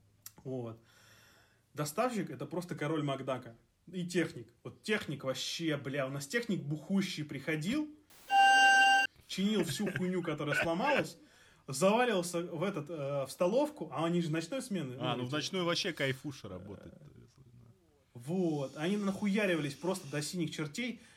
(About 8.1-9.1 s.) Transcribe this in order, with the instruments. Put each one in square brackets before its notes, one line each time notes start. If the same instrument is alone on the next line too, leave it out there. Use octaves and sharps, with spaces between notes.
[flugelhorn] G5 [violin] G6 F7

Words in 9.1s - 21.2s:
чинил всю хуйню, которая сломалась, заваливался в этот, э, в столовку, а они же ночной смены. А, ну в ночной вообще кайфуша работает. Вот, они нахуяривались просто до синих чертей